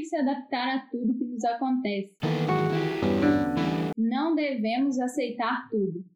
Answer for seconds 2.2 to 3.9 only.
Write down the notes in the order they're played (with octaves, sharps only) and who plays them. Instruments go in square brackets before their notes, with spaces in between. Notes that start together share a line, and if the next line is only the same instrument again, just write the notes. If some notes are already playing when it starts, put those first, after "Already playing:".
[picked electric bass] D#3 E3 [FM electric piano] A#3 [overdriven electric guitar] B3 A4
[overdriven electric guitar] G#2 F#3 [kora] F#4 F#5 [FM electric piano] G#4
[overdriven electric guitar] E4 G4
[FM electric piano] E2 B3 C#4 [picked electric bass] G2 G3
[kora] D3
[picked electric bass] E3 [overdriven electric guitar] G3 A3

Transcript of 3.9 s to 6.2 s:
Não devemos aceitar tudo.